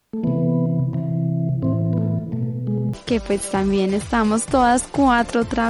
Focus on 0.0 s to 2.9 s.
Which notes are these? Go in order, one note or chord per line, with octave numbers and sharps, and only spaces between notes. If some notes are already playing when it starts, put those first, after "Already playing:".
A3
C3 E3 B3
C3 E3
A2 E3 C4
B3
A3
B2 A3
G#3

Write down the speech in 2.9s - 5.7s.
que pues también estamos todas cuatro otra